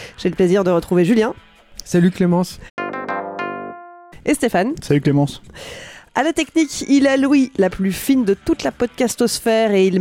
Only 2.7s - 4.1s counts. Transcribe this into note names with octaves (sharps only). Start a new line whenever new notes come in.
G1 F4
C4
G2 F3 C4
G1 F4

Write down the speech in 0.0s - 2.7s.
J'ai le plaisir de retrouver Julien Salut Clémence.